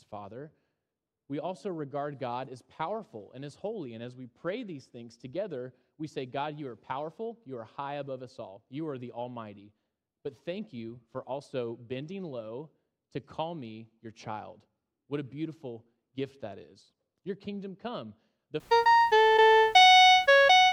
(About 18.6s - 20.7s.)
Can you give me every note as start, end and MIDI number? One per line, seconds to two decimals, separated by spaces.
18.71 18.80 70
18.86 19.05 82
19.12 19.35 69
19.38 19.66 69
19.75 20.18 78
20.28 20.48 73
20.49 20.69 78